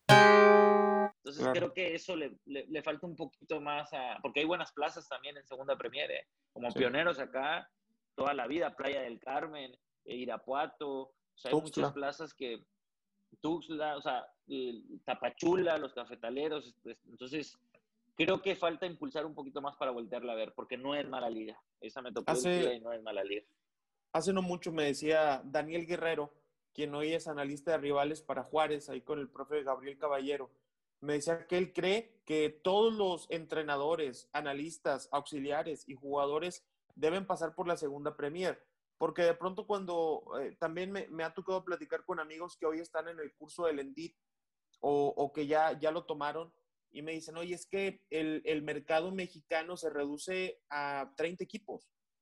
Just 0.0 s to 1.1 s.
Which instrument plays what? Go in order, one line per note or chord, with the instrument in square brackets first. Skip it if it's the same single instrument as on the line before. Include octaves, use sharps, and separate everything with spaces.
[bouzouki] G#3 G4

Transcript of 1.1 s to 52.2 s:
Entonces claro. creo que eso le, le, le, falta un poquito más a... Porque hay buenas plazas también en Segunda Premier, ¿eh? Como sí. pioneros acá, toda la vida, Playa del Carmen, Irapuato. O sea, hay muchas plazas que, Tuxtla, o sea, Tapachula, los cafetaleros. Entonces, creo que falta impulsar un poquito más para voltearla a ver, porque no es mala liga. Esa me tocó hace, y no es mala liga. Hace no mucho me decía Daniel Guerrero, quien hoy es analista de rivales para Juárez, ahí con el profe Gabriel Caballero. Me decía que él cree que todos los entrenadores, analistas, auxiliares y jugadores deben pasar por la segunda Premier porque de pronto cuando eh, también me, me, ha tocado platicar con amigos que hoy están en el curso del ENDIT o, que ya, ya lo tomaron y me dicen, oye, es que el, mercado mexicano se reduce a 30 equipos.